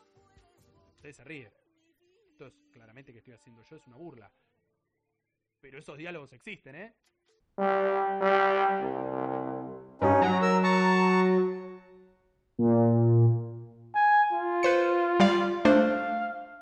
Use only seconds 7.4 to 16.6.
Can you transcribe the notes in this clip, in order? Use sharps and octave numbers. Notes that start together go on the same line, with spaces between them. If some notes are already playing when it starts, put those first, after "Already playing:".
G3
G3
C2
G2 C#4 D#4
F#3 A#5
A#4 E6
A5 A#5 C#6
A#2
G#5
F4
B4 C5 C#7
G3 D5 F5
A3 D4 C5 F5